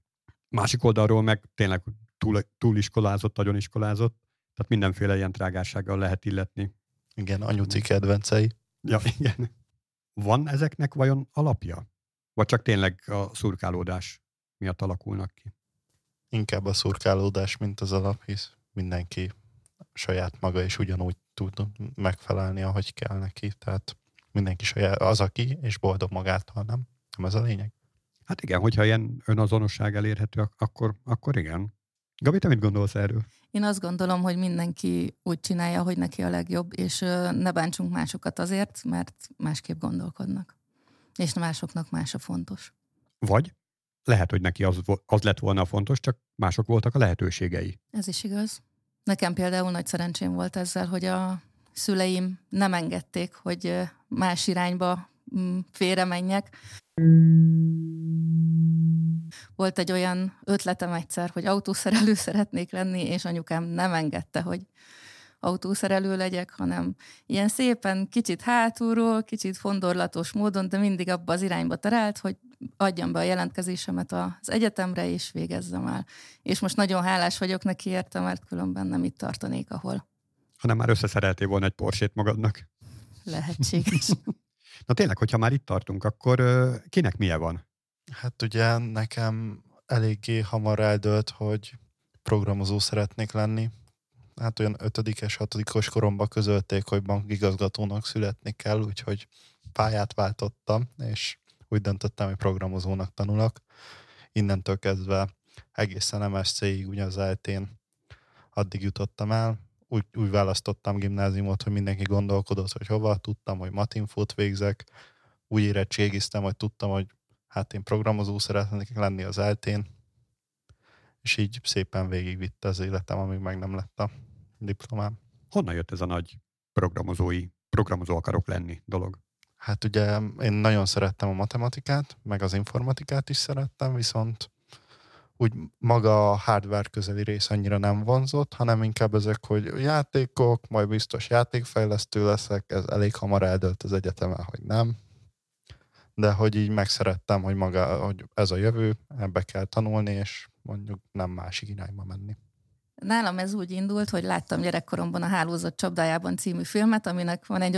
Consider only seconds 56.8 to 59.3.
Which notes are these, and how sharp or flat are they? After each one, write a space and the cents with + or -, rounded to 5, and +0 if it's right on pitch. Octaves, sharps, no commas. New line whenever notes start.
E3 -25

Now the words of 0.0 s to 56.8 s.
Másik oldalról meg tényleg túl, túliskolázott, nagyon iskolázott, tehát mindenféle ilyen trágársággal lehet illetni. Igen, anyuci kedvencei. Ja, igen. Van ezeknek vajon alapja? Vagy csak tényleg a szurkálódás miatt alakulnak ki? Inkább a szurkálódás, mint az alap, hisz mindenki saját maga is ugyanúgy tud megfelelni, ahogy kell neki. Tehát mindenki saját, az, aki, és boldog magától, nem? Nem ez a lényeg? Hát igen, hogyha ilyen önazonosság elérhető, akkor, akkor igen. Gabi, te mit gondolsz erről? Én azt gondolom, hogy mindenki úgy csinálja, hogy neki a legjobb, és ne bántsunk másokat azért, mert másképp gondolkodnak. És másoknak más a fontos. Vagy lehet, hogy neki az, az lett volna a fontos, csak mások voltak a lehetőségei. Ez is igaz. Nekem például nagy szerencsém volt ezzel, hogy a szüleim nem engedték, hogy más irányba mm, félre menjek.